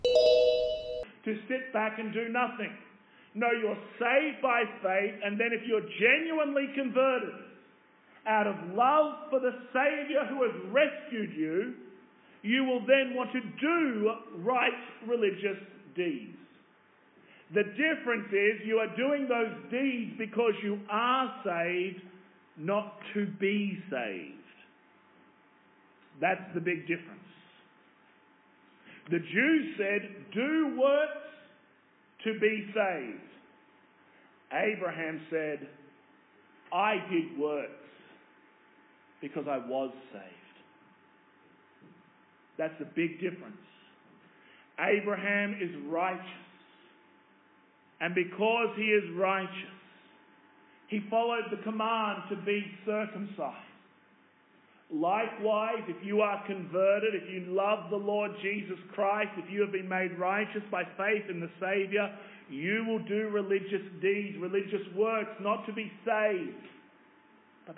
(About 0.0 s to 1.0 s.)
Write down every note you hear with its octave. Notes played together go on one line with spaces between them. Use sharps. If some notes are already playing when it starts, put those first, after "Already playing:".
B4
D#5
B4